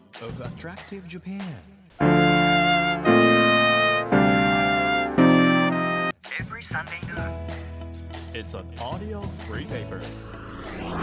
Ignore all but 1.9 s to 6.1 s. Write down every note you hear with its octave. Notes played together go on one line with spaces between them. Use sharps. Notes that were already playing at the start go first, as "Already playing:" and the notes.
D2 D3 F3 F5
A#2 A3 C4 F4 D#5
D2 C3 G3 D4 G4 F5
C3 F3 C4 D#4 D5
D#5